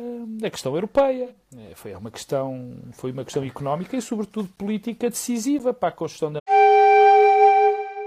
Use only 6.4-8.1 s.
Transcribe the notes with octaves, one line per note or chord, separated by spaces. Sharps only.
G#4 G5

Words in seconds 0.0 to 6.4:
a questão europeia. Foi uma questão, foi uma questão económica e, sobretudo, política decisiva para a construção da